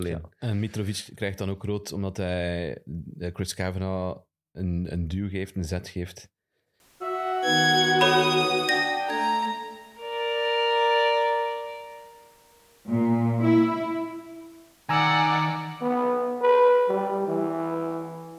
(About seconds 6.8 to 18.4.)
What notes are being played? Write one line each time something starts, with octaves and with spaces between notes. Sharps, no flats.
F#4 E5
D#3 B3 G#6
A4 C#5 B5 D#6
D4 G5 A#6
A3 A#5 G#6
A#4 D5
A#2
E4
D#3 D5 F#5 G#5 A#5 E6
B3
B4
G3
E3